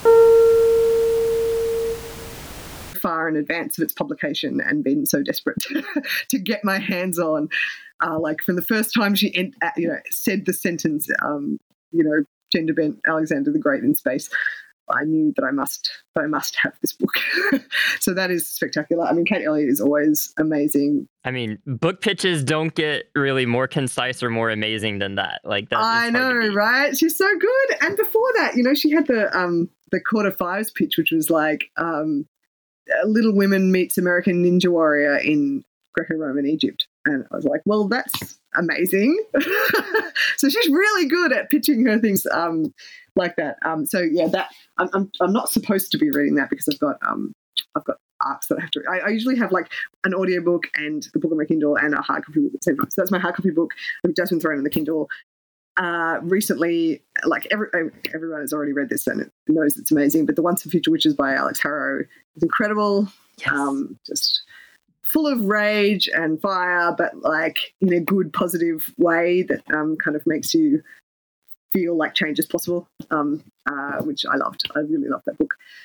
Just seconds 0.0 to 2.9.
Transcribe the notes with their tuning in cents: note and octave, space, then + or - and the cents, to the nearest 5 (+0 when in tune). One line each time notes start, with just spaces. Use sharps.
A#4 -35